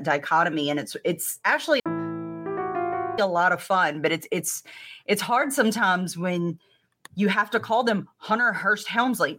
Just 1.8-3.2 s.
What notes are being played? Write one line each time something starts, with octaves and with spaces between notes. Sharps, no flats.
A2 E3 E4
G4
F#4
F4
F#4